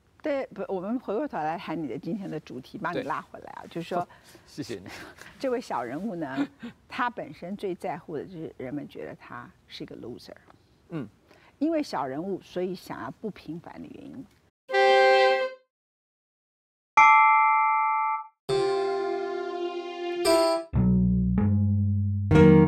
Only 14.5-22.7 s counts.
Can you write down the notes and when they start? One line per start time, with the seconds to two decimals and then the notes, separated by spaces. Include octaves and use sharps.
14.74 G4 C5
16.97 A5 D6 E6 C7 D7
18.49 C3 F4
20.25 E4 G4
20.73 C2 B2 F#3
21.38 G2 G#3
22.31 F2 D#3 F#3 A#3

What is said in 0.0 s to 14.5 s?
对，不，我们回过头来谈你的今天的主题，把你拉回来啊，就是说，谢谢你。这位小人物呢，他本身最在乎的就是人们觉得他是一个 loser。嗯，因为小人物，所以想要不平凡的原因，